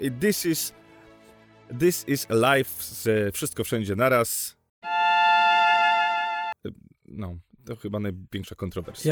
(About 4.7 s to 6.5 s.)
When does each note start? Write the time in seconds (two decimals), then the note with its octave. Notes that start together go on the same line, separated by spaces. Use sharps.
4.88 F5 A5